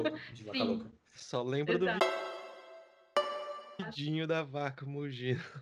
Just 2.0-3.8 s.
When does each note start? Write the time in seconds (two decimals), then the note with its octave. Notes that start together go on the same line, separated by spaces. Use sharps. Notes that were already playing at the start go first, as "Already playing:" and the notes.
2.01 C5 C#5 E5
3.17 D5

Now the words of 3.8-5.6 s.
do vidinho da vaca mugindo